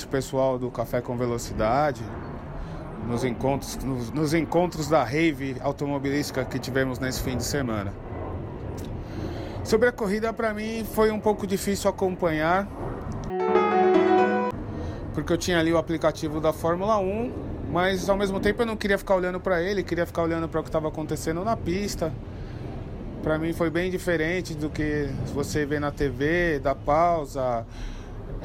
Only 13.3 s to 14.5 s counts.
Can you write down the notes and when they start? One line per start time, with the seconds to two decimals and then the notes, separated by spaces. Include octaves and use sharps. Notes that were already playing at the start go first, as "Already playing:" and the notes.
Already playing: F#3
13.40 A4
13.48 G#2
13.55 G#4
13.71 F#3 F#4
13.83 F#4
13.94 G#2 E4
14.07 F#4
14.18 G#2 B4